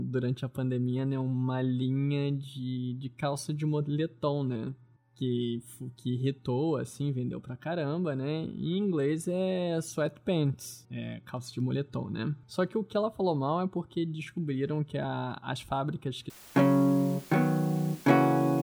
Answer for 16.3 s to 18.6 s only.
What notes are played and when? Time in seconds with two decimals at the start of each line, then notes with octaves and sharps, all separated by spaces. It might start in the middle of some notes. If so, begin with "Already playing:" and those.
16.56 C#3 F#3 C#4
17.31 D#3 F#3 B3
18.06 C#3 E3 A#3 C#4 F#4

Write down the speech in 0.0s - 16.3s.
Durante a pandemia, né? Uma linha de, de calça de moletom, né? Que, que assim, vendeu pra caramba, né? Em inglês é sweatpants, é calça de moletom, né? Só que o que ela falou mal é porque descobriram que a- as fábricas que